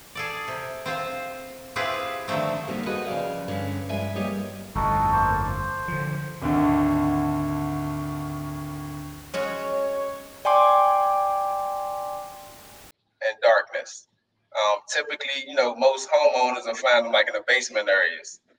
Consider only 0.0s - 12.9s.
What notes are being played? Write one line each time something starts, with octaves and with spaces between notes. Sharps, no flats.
G#4 A4 D5
C3
C4 F4 C5
C4 E4 F4 G4 G#4 B4
D3 D#3 F3 A3 C4
D3 D#3 G3 A3 A#3 C4
F#4 G#4 A4 B4 C5 D#5
C#3 F3 D5 F5
G2 D3 C#4
G2 F3 G#3 D5 E5 G#5
G3 A#3 G4 C#5 D#5
G1 F2 A2 D#4 F#4 A4
A#3 C5 A5
C5
D3 F3
G#1 D2 D3
G#3 C#4 F#4 C#5
D5 G5 G#5 C6 D6